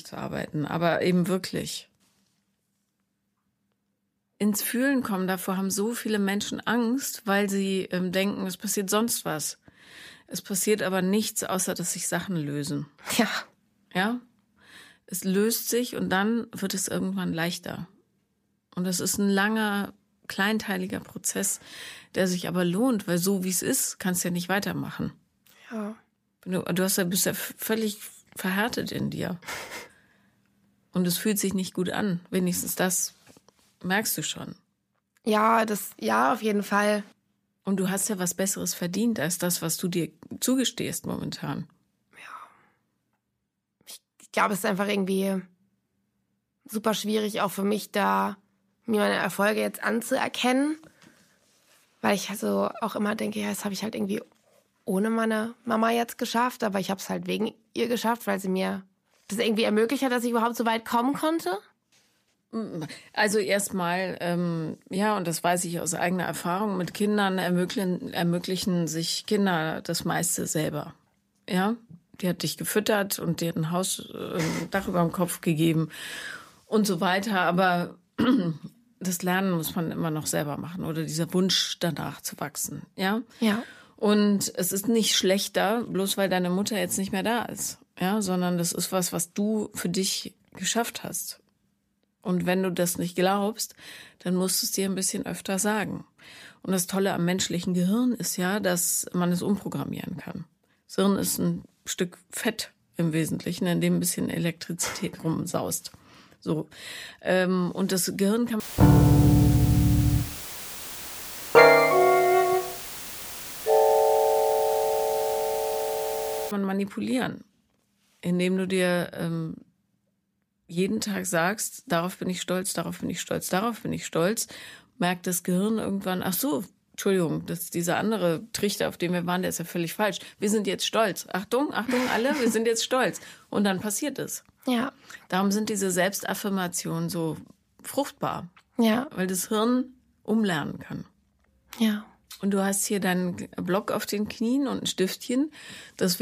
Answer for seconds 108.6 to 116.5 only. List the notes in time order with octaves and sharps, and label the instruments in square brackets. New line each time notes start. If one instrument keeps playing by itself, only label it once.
[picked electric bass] D1 B1 D3
[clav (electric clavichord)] D#3 C#4 [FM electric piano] A#4 D6 C7 [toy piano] B4 E5
[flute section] F#4 F5 [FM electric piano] C#6
[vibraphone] A4 C#5 D#5 F#5 G5 A5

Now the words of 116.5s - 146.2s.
man manipulieren, indem du dir ähm, jeden Tag sagst, darauf bin ich stolz, darauf bin ich stolz, darauf bin ich stolz, merkt das Gehirn irgendwann, ach so, Entschuldigung, das, dieser andere Trichter, auf dem wir waren, der ist ja völlig falsch. Wir sind jetzt stolz. Achtung, Achtung, alle, wir sind jetzt stolz. Und dann passiert es. Ja. Darum sind diese Selbstaffirmationen so fruchtbar. Ja. Weil das Hirn umlernen kann. Ja. Und du hast hier deinen Block auf den Knien und ein Stiftchen. Das